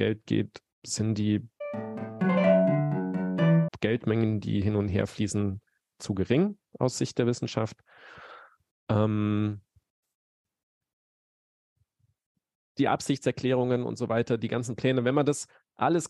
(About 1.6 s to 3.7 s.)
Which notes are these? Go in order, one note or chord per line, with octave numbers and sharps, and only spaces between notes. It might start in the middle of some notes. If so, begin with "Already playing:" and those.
Already playing: D5
A2
A2
F#3
C5
D5
F#2 E5
D3
F#2
F#2
E3 D5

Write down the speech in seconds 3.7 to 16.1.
Geldmengen, die hin und her fließen, zu gering aus Sicht der Wissenschaft. Ähm, die Absichtserklärungen und so weiter, die ganzen Pläne, wenn man das alles